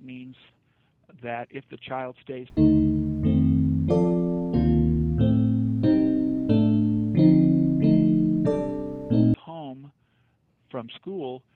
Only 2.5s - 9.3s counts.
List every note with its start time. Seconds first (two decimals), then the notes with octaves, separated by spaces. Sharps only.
2.57 D#2 D3 A3 D#4
3.23 F2 D#3 A3 C4
3.88 F3 C4 F4 A4 D5
4.53 D2 C3 D#3 A#3 F4
5.18 A2 A3 C4
5.83 C3 G3 C4 D#4
6.49 A2 A3 D4
7.15 D3 F3 C4 D#4
7.80 D3 F3 A3 D#4
8.45 C3 G3 D4 A4 D5
9.10 A#2 A3 C4 D#4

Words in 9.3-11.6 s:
home from school,